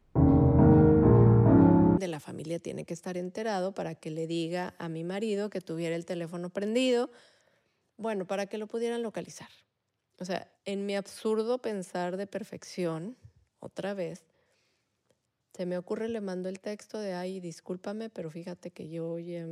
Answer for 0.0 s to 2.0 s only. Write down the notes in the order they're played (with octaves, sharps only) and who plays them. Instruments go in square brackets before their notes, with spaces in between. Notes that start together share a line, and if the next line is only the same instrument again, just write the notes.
[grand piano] F1 D#2 C#3
G#2 D#3 A#3 A#4
A#1 A#2 G#3
G#2 F3 C#4